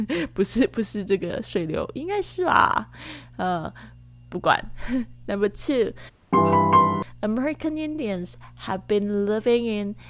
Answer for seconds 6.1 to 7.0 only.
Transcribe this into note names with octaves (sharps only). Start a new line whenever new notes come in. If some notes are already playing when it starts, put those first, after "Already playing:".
G2 E3 C6
B5
C6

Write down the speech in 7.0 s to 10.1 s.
American Indians have been living in